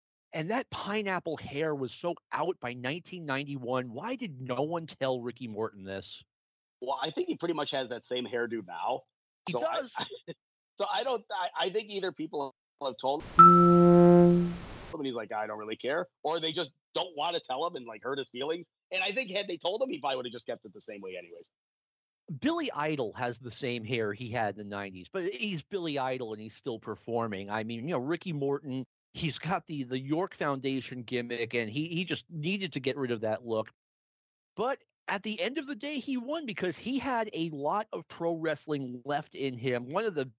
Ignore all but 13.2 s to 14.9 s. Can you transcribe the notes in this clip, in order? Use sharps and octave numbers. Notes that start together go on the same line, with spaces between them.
F3 E6